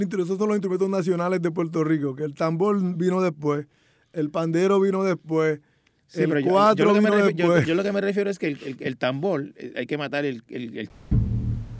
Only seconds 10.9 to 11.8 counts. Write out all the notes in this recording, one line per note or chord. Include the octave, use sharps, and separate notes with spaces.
D#1 A1